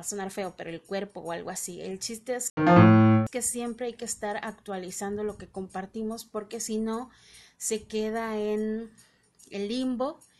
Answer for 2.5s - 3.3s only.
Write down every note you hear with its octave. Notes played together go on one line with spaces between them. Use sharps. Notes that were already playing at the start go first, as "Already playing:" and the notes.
D#3
F3
A2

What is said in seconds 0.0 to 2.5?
a sonar feo, pero el cuerpo o algo así. El chiste es